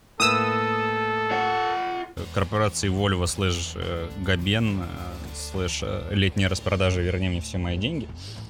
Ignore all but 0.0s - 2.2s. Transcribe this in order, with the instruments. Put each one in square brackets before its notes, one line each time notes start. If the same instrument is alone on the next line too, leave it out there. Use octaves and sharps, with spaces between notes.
[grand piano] A2 A#3 B4 [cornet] A4 [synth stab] D#6 E6
[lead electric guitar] F4 F#5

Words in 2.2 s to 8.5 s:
корпорации Valve slash Габен э, slash летняя распродажа «Верни мне все мои деньги»